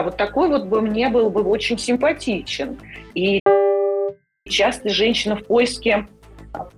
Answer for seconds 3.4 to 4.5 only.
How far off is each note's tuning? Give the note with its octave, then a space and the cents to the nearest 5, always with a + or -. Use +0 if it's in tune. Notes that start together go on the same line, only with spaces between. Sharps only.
G4 +30 D5 +0